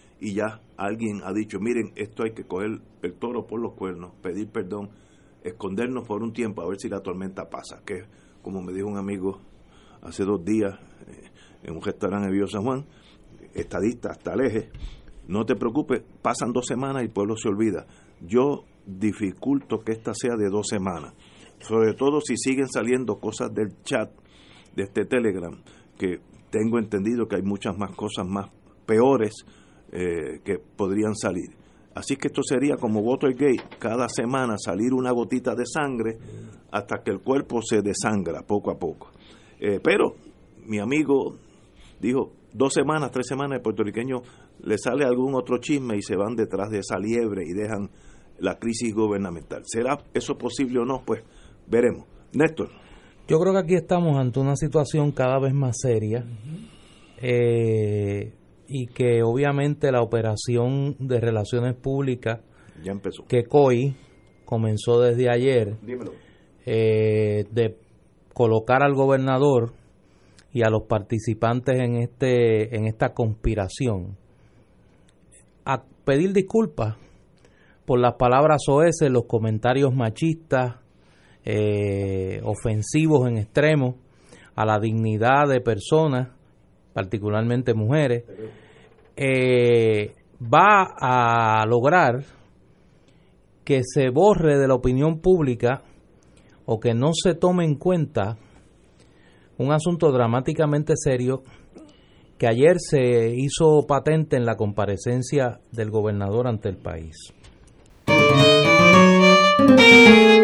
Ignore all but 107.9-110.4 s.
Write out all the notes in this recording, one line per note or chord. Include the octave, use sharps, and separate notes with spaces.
D#3 D5
D3
C#3
D3 D#5
E3 D5
F3
F#3 C#5
D5
C#4
C4
B3 A#4
B3
A3 G#4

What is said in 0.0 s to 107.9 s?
y ya alguien ha dicho, miren, esto hay que coger el toro por los cuernos, pedir perdón, escondernos por un tiempo a ver si la tormenta pasa, que como me dijo un amigo hace dos días eh, en un restaurante de Vío San Juan, estadista hasta el eje, no te preocupes, pasan dos semanas y el pueblo se olvida. Yo dificulto que esta sea de dos semanas, sobre todo si siguen saliendo cosas del chat de este Telegram, que tengo entendido que hay muchas más cosas más peores eh, que podrían salir. Así que esto sería como Watergate, cada semana salir una gotita de sangre hasta que el cuerpo se desangra poco a poco. Eh, pero mi amigo dijo, dos semanas, tres semanas, el puertorriqueño le sale algún otro chisme y se van detrás de esa liebre y dejan la crisis gubernamental. ¿Será eso posible o no? Pues veremos. Néstor. Yo creo que aquí estamos ante una situación cada vez más seria eh, y que obviamente la operación de relaciones públicas Ya empezó. que COI comenzó desde ayer eh, de colocar al gobernador y a los participantes en este en esta conspiración a pedir disculpas por las palabras oeces, los comentarios machistas, eh, ofensivos en extremo a la dignidad de personas, particularmente mujeres, eh, va a lograr que se borre de la opinión pública o que no se tome en cuenta un asunto dramáticamente serio que ayer se hizo patente en la comparecencia del gobernador ante el país.